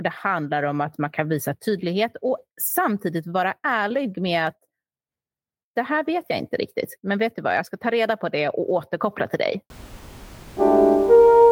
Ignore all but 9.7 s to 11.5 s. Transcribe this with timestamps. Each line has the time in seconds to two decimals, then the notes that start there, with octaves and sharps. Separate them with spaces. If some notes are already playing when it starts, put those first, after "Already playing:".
10.58 G#3 A3 D4 E4 F#4 G4
11.09 A#4